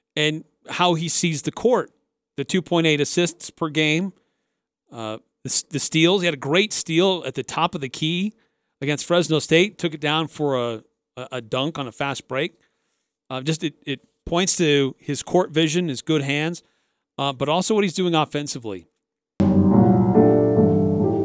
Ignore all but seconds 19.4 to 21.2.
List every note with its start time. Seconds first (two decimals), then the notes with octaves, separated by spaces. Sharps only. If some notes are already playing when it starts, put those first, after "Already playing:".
Already playing: G1 F#2 D#3 G3
19.71 C2 A#2 F#3
20.13 A#2 A3 D4 G4
20.56 A1 G2 D3 A3
20.99 A2 A3 D#4 G4